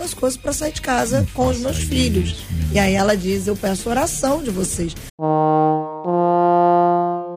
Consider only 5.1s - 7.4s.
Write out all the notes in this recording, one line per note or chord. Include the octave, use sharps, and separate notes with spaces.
D#3
F3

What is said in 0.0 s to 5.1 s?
as coisas para sair de casa com os meus filhos. E aí ela diz: Eu peço oração de vocês,